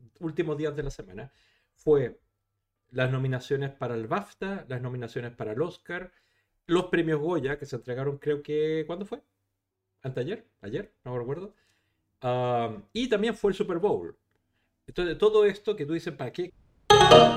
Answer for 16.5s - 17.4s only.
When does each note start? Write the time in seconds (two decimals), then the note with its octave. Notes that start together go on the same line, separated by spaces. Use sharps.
16.90 G#4
17.01 F#4
17.11 A#3 D#4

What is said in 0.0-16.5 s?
últimos días de la semana, fue las nominaciones para el BAFTA, las nominaciones para el Oscar, los premios Goya que se entregaron, creo que, ¿cuándo fue? ¿Anteayer? ¿Ayer? No me recuerdo. Y también fue el Super Bowl. Entonces, todo esto que tú dices, ¿para qué?